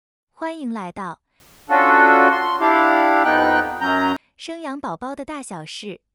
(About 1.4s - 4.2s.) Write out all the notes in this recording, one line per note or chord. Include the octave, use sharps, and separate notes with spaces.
C#4 D4 F4 F#4 A4
C6
D4 E4 G4 F5
F2 B3 D#4 G5 F#6
F#2 F#3 C#4 A#5 G6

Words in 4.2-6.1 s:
生养宝宝的大小事。